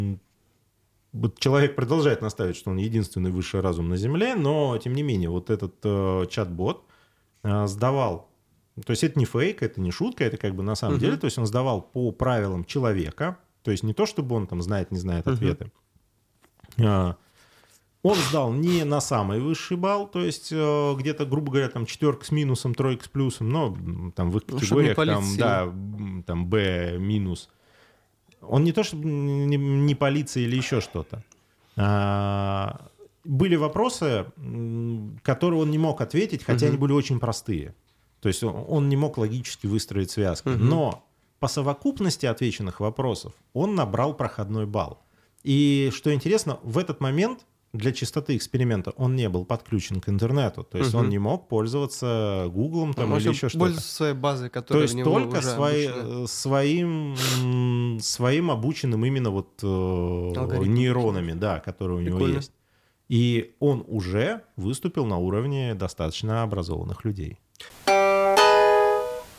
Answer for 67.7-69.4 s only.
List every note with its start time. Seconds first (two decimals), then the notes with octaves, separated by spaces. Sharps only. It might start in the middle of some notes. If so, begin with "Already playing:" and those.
67.87 G3 G4
68.37 G#4 B4 D#5 A5